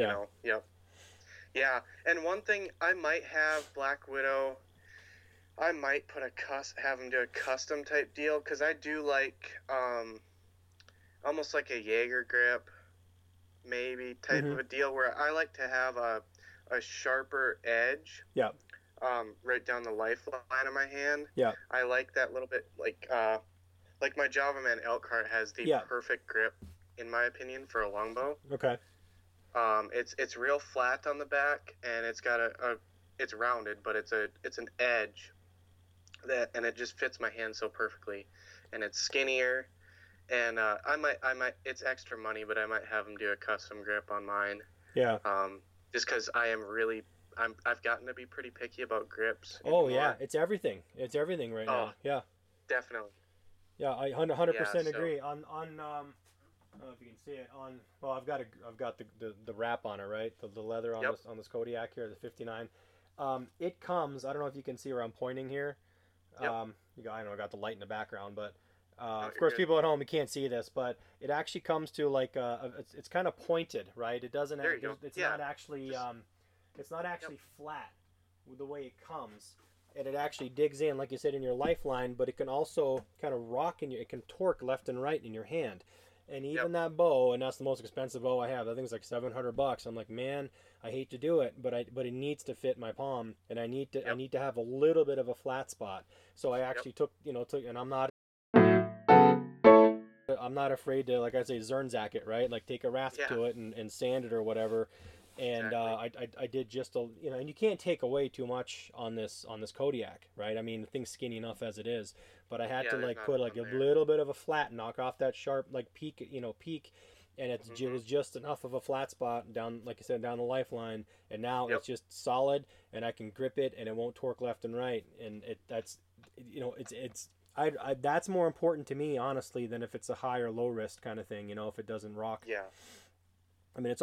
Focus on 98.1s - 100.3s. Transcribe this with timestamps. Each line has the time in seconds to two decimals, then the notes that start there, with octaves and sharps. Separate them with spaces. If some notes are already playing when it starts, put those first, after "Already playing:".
98.54 A2 F#3 A3
99.09 C#3 F#3 B3 F#4 A4
99.64 A3 E4 A4 C#5